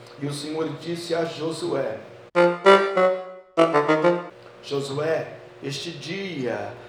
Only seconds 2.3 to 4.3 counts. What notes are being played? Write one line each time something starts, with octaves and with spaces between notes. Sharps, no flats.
F3
G3
F#3
E3
D3
D#3
F3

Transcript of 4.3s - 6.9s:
Josué, este dia